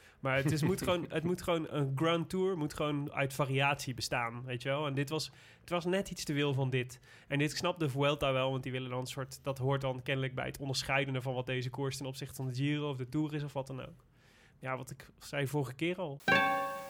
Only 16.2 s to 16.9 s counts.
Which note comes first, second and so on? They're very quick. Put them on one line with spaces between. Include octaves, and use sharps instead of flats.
G5 C#5 A5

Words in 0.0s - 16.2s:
Maar het, is, moet gewoon, het moet gewoon, een Grand Tour moet gewoon uit variatie bestaan, weet je wel. En dit was, het was net iets te veel van dit. En dit snapt de Vuelta wel, want die willen dan een soort... Dat hoort dan kennelijk bij het onderscheidende van wat deze koers ten opzichte van de Giro of de Tour is of wat dan ook. Ja, wat ik zei vorige keer al.